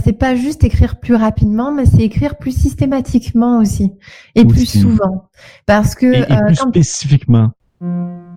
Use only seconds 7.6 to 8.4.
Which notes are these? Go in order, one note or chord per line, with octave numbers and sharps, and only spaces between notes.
F3